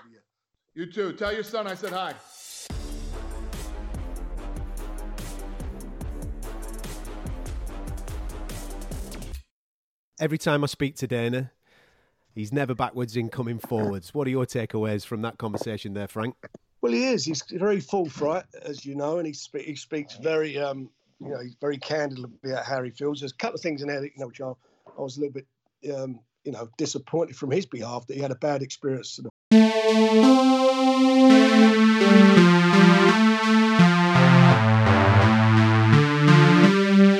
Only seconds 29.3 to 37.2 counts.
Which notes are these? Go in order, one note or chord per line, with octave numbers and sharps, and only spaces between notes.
A3
A3
C4
A3
G3
F3
G3
A3
A3
F3
C3
A2
G2
A2
A2
D3
F3
G3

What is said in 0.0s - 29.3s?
with you. You too. Tell your son I said hi. Every time I speak to Dana, He's never backwards in coming forwards. What are your takeaways from that conversation there, Frank? Well, he is. He's very forthright, as you know, and he, spe- he speaks very, um, you know, he's very candid about how he feels. There's a couple of things in there that, you know, which I, I was a little bit, um, you know, disappointed from his behalf that he had a bad experience in the